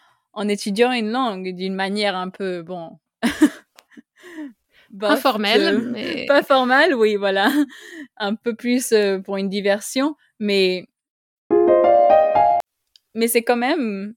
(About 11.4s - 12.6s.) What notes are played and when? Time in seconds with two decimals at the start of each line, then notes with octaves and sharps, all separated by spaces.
11.50 F4 G#4
11.67 C5 D#5
11.84 D5 F5
12.10 D#5 G5
12.35 F5 G#5